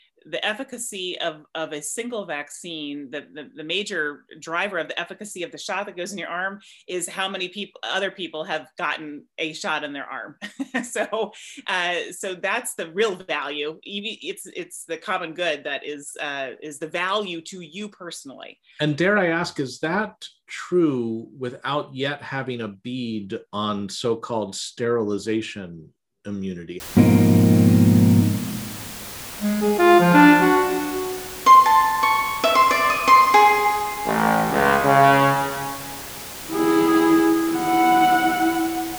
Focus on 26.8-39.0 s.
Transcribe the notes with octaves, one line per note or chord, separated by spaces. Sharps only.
G#2 B2 F3 A#3 C4 D#4
G#3
G#4
F4
F3
D4
F#4
C6
A5
C#6
E5
C6
D5
D#6
C6
G#4
A1
C#2
C#3
E4 G#4
E4 F#5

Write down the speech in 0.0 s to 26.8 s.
the efficacy of, of a single vaccine, the, the, the, major driver of the efficacy of the shot that goes in your arm is how many people, other people have gotten a shot in their arm. so, uh, so that's the real value. It's, it's the common good that is, uh, is the value to you personally. And dare I ask, is that true without yet having a bead on so-called sterilization immunity?